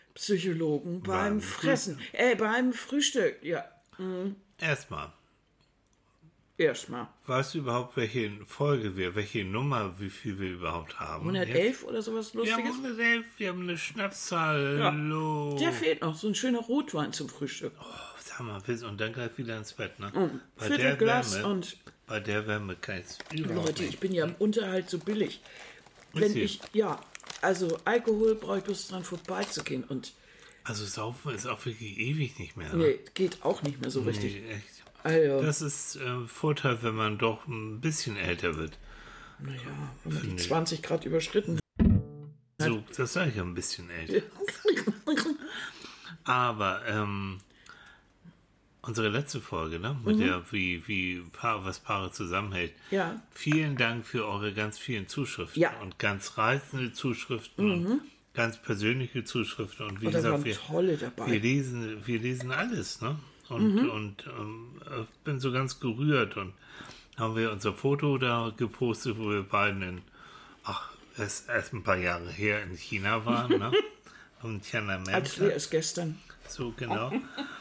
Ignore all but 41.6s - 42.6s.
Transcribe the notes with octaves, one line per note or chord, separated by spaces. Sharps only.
A3
G#3
G2
D3